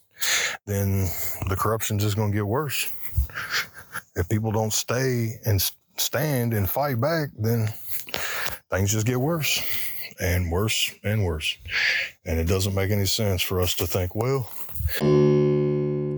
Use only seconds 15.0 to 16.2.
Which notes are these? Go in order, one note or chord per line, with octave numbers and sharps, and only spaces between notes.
D2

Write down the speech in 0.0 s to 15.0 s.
then the corruption's just going to get worse if people don't stay and stand and fight back then things just get worse and worse and worse. And it doesn't make any sense for us to think, well,